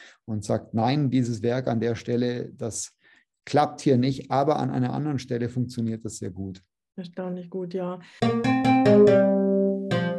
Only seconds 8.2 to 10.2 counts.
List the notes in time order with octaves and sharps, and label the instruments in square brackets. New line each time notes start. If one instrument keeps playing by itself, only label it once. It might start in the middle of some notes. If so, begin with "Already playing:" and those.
[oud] A#3
C4
C4
G#3
G3
F3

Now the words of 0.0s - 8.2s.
und sagt, nein, dieses Werk an der Stelle, das klappt hier nicht, aber an einer anderen Stelle funktioniert das sehr gut. Erstaunlich gut, ja.